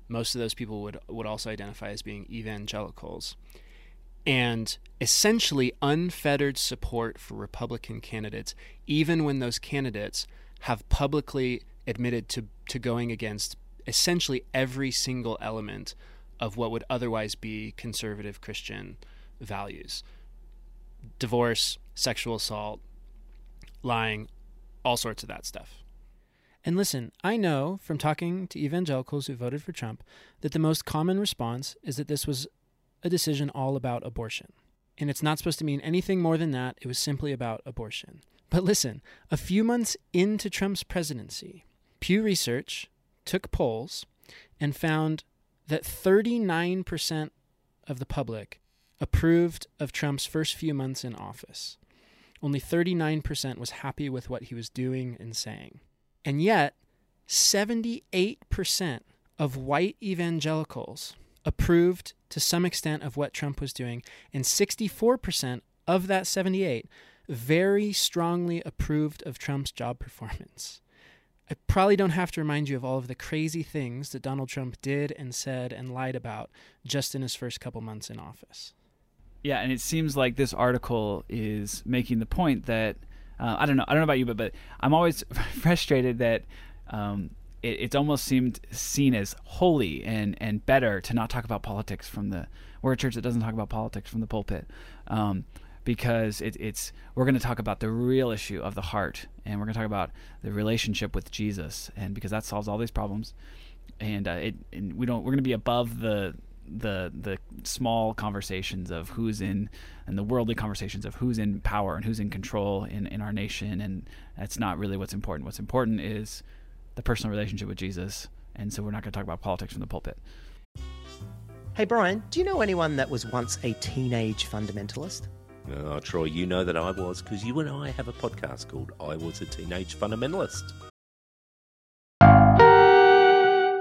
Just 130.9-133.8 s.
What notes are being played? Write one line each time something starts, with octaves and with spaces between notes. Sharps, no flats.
G#1 F5
G4 A#4 F#5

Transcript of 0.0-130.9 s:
Most of those people would, would also identify as being evangelicals. And essentially unfettered support for Republican candidates, even when those candidates have publicly admitted to, to going against essentially every single element of what would otherwise be conservative Christian values divorce, sexual assault, lying, all sorts of that stuff. And listen, I know from talking to evangelicals who voted for Trump that the most common response is that this was a decision all about abortion. And it's not supposed to mean anything more than that. It was simply about abortion. But listen, a few months into Trump's presidency, Pew Research took polls and found that 39% of the public approved of Trump's first few months in office. Only 39% was happy with what he was doing and saying. And yet, 78% of white evangelicals approved to some extent of what Trump was doing, and 64% of that 78 very strongly approved of Trump's job performance. I probably don't have to remind you of all of the crazy things that Donald Trump did and said and lied about just in his first couple months in office. Yeah, and it seems like this article is making the point that uh, I don't know. I don't know about you, but but I'm always frustrated that um, it, it's almost seemed seen as holy and and better to not talk about politics from the. We're a church that doesn't talk about politics from the pulpit. Um, because it, it's we're going to talk about the real issue of the heart, and we're going to talk about the relationship with Jesus, and because that solves all these problems, and uh, it and we don't we're going to be above the the the small conversations of who's in and the worldly conversations of who's in power and who's in control in, in our nation and that's not really what's important what's important is the personal relationship with jesus and so we're not going to talk about politics from the pulpit hey brian do you know anyone that was once a teenage fundamentalist Oh, Troy, you know that I was because you and I have a podcast called I Was a Teenage Fundamentalist.